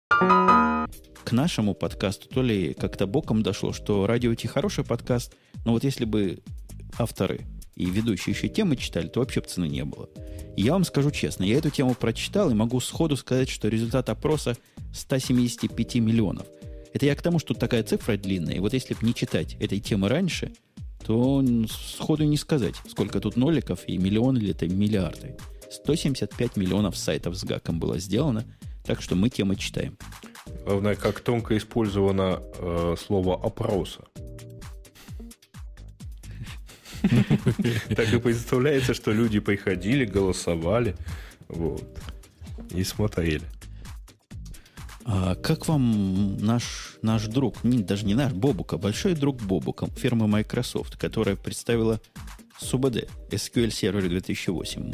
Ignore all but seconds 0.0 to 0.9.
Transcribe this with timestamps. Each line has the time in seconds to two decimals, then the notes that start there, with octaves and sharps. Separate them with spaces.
0.11 D6 F6
0.21 F#3
0.30 B5 D#6
0.48 D#2 B5 D#6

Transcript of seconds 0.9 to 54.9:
к нашему подкасту, то ли как-то боком дошло, что радио Ти хороший подкаст, но вот если бы авторы и ведущие еще темы читали, то вообще бы цены не было. Я вам скажу честно, я эту тему прочитал и могу сходу сказать, что результат опроса 175 миллионов. Это я к тому, что такая цифра длинная. И вот если бы не читать этой темы раньше, то сходу не сказать, сколько тут ноликов и миллион или это миллиарды. 175 миллионов сайтов с гаком было сделано, так что мы темы читаем. Главное, как тонко использовано э, слово опроса. Так и представляется, что люди приходили, голосовали, вот, и смотрели. А как вам наш, наш друг, не, даже не наш, Бобука, большой друг Бобука, фирмы Microsoft, которая представила СУБД, SQL Server 2008.